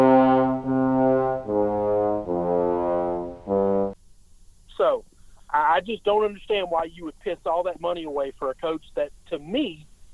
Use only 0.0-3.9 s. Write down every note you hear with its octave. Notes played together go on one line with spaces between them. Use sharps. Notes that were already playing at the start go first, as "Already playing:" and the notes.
Already playing: C3
C3
G#2
F2
G2